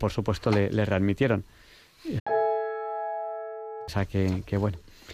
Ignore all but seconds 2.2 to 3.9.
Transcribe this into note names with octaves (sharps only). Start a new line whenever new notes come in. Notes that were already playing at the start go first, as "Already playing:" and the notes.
A4 E5 G#5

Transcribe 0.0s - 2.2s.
por supuesto le, readmitieron. O